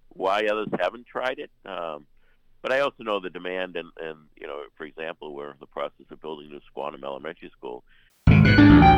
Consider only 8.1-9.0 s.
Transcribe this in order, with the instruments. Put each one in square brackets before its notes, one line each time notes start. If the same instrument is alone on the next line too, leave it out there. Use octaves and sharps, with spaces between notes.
[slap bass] G#1 C#3
[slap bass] G#2 B2 [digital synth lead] F#6
[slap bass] G#2 [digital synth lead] D4
[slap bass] A1 D2
[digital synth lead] G5